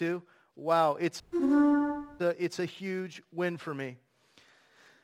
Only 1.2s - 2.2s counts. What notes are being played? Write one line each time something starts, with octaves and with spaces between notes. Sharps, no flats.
F4
C#4
D4